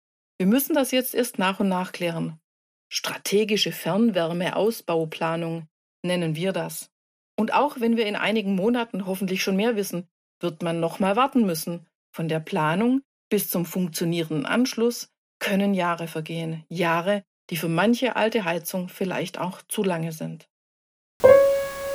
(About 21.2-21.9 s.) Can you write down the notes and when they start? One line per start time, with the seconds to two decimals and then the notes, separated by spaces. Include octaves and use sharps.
21.24 C5
21.28 C#5